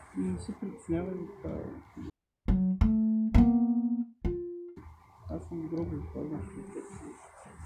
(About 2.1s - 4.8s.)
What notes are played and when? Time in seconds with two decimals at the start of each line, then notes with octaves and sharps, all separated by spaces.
2.48 F#3
2.81 A3
3.34 A#3 B3
4.25 F4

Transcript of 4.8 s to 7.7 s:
Аз съм добро предпазен.